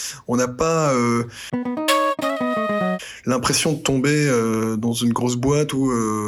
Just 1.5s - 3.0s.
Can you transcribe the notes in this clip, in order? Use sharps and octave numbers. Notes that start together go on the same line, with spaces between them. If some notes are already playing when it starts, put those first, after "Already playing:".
B3
B3
D#4
C#5
D#4
C#4 D#5
E5
B3 D#5
A3
G#3
F#3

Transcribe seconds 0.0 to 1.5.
on n'a pas euh,